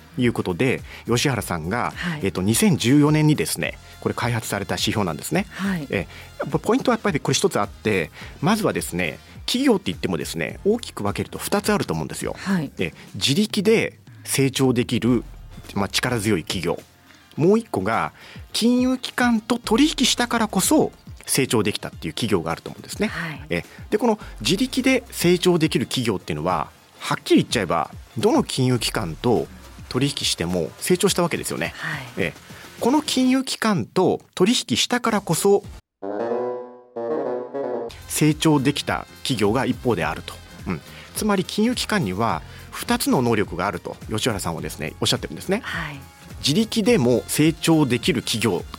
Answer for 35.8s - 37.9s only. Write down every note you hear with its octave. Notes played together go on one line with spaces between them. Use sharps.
G2
G#2
A#2
B2
A#2
D#3
C#3
B2
C#3
B2
A#2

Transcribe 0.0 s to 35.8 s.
いうことで吉原さんが、はい、えっと、2014年にですねこれ開発された指標なんですね。はい、えポイントはやっぱりこれ一つあって まずはですね企業って言ってもですね大きく分けると2つあると思うんですよ。はい、え自力で成長できる、まあ、力強い企業。もう一個が金融機関と取引したからこそ成長できたっていう企業があると思うんですね。はい、え。でこの自力で成長できる企業っていうのははっきり言っちゃえばどの金融機関と取引しても成長したわけですよね。はい、えこの金融機関と取引したからこそ